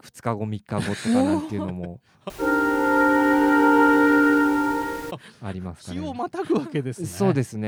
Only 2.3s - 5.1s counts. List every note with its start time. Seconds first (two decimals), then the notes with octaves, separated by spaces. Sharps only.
2.39 C3 C4 D4 D#4 A#4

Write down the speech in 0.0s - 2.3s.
日後3日後とかなんていうのも